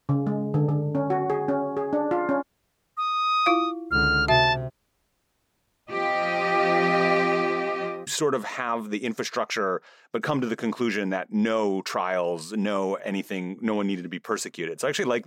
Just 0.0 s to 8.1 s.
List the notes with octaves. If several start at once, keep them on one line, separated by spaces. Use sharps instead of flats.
C#3
G#3
D3
D3
C#4
F#4
G#4
C#4
G#4
D4
F4
C#4
D#6
E4 F4 F5
C#2 D3 F6
C3 F#4 E5 A5
F3 C4 F4 G4 D#5